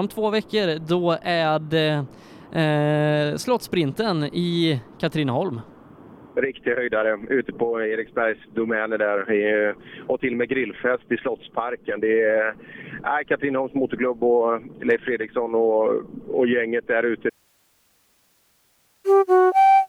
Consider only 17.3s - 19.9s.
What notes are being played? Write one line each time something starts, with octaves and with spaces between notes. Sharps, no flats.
G4
F#4
G5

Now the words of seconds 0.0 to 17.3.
Om två veckor, då är det eh, Slottsprinten i Katrineholm riktig höjdare ute på Eriksbergs domäner där. Och till och med grillfest i Slottsparken. Det är äh, Katrineholms Motorklubb och Leif Fredriksson och, och gänget där ute.